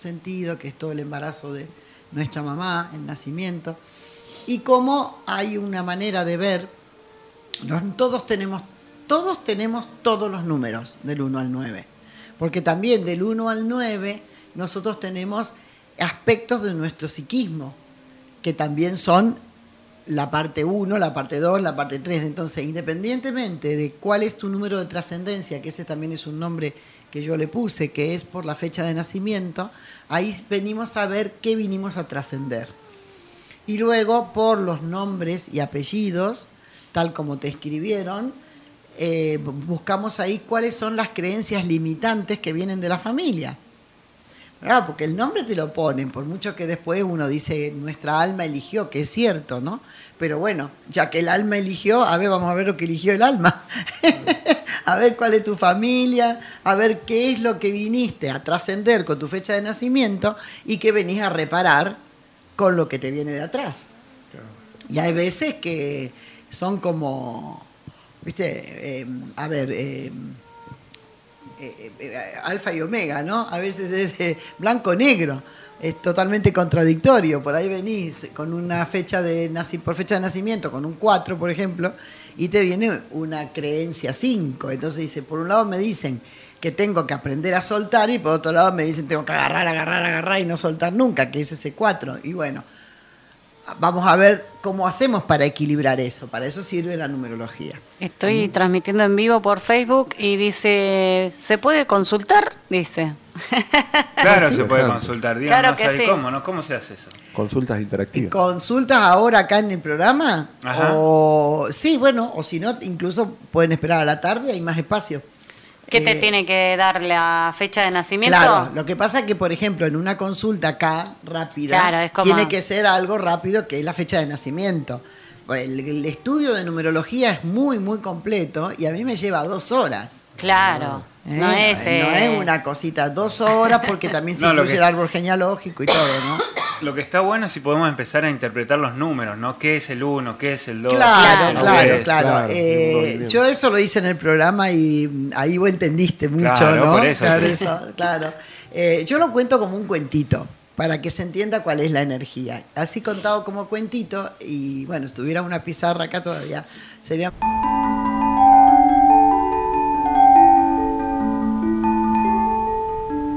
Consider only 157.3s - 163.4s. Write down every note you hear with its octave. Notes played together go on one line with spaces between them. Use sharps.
A3 A5
C#4 B5
A3 B5
C#4 B5
A5
C#4
G5
C#4
F#5
D4 F#5
D4 G5
A4 A5
F#4 B5
A4 A5
D4 A5
C#4
F#5
C#4 G5
E4 A5
C#4
A4
C#4
A3
A3
E4
A3 A5
A3
A5
G4
A4
A4
A4
D4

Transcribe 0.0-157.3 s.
sentido, que es todo el embarazo de nuestra mamá, el nacimiento, y cómo hay una manera de ver, todos tenemos, todos tenemos todos los números del 1 al 9, porque también del 1 al 9 nosotros tenemos aspectos de nuestro psiquismo, que también son la parte 1, la parte 2, la parte 3. Entonces, independientemente de cuál es tu número de trascendencia, que ese también es un nombre que yo le puse, que es por la fecha de nacimiento, ahí venimos a ver qué vinimos a trascender. Y luego, por los nombres y apellidos, tal como te escribieron, eh, bu- buscamos ahí cuáles son las creencias limitantes que vienen de la familia. ¿Verdad? Porque el nombre te lo ponen, por mucho que después uno dice nuestra alma eligió, que es cierto, ¿no? Pero bueno, ya que el alma eligió, a ver, vamos a ver lo que eligió el alma. a ver cuál es tu familia, a ver qué es lo que viniste a trascender con tu fecha de nacimiento y qué venís a reparar con lo que te viene de atrás. Y hay veces que son como, viste, Eh, a ver, eh, eh, eh, alfa y omega, ¿no? A veces es eh, blanco-negro, es totalmente contradictorio. Por ahí venís con una fecha de por fecha de nacimiento, con un 4, por ejemplo, y te viene una creencia 5. Entonces dice, por un lado me dicen que tengo que aprender a soltar y por otro lado me dicen tengo que agarrar, agarrar, agarrar y no soltar nunca, que es ese 4. Y bueno, vamos a ver cómo hacemos para equilibrar eso. Para eso sirve la numerología. Estoy transmitiendo en vivo por Facebook y dice, ¿se puede consultar? Dice. Claro, Sí, se puede claro. consultar. Díganos Claro que sí. cómo, ¿no? ¿Cómo se hace eso? Consultas interactivas. ¿Consultas ahora acá en el programa? Ajá. O, sí, bueno, o si no, incluso pueden esperar a la tarde, hay más espacio. ¿Qué te Eh, tiene que dar la fecha de nacimiento? Claro, lo que pasa es que, por ejemplo, en una consulta acá, rápida, Claro, es como- tiene que ser algo rápido que es la fecha de nacimiento. El, el estudio de numerología es muy, muy completo y a mí me lleva dos horas. Claro. ¿eh? No es. no eh, es una cosita, dos horas porque también se No, incluye que- el árbol genealógico y todo, ¿no? Lo que está bueno es si podemos empezar a interpretar los números, ¿no? ¿Qué es el 1? ¿Qué es el 2? Claro, Claro, claro, Eh, yo eso lo hice en el programa y mm, ahí vos entendiste mucho, Claro, ¿no? por eso. Claro, eso, claro. Eh, yo lo cuento como un cuentito, para que se entienda cuál es la energía. Así contado como cuentito, y bueno, si tuviera una pizarra acá todavía sería